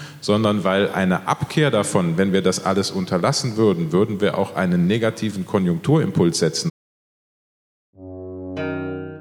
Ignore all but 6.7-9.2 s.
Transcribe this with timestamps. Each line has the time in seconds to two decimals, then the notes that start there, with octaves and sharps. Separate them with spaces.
7.95 F#2
8.57 D#3